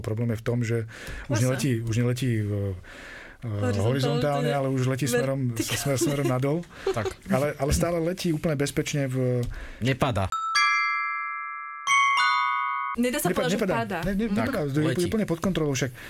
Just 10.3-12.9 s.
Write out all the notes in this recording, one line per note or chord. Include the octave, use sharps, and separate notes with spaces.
E6
D6 G#6 C7 D7
C#6 C7 C#7 G7
B5 D#6 F#6